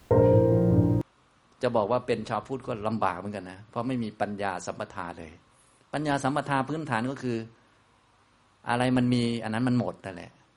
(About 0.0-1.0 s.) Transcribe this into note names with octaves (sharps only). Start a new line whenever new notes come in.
A#1 A#4 C5
A2
F3
A#1